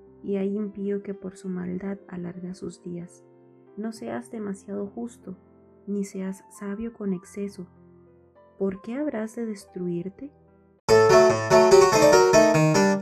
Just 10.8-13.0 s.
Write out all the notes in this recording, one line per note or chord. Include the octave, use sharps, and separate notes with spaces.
A2 A4
F#3 A3
A2
F#3 A3
F#3 G4
F#4
A3 D#4 C5
D5
F#3 A#4
A3 D#4
D#3
G3 D4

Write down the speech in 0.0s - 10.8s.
y hay impío que por su maldad alarga sus días. No seas demasiado justo, ni seas sabio con exceso. ¿Por qué habrás de destruirte?